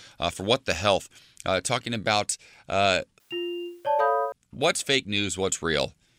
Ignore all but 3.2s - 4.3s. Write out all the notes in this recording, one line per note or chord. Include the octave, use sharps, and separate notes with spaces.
F4 F7
C#5 D5 A5
A4 C#5 F5 B5 D#6 G6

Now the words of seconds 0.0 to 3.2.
uh, for What the Health, uh, talking about uh,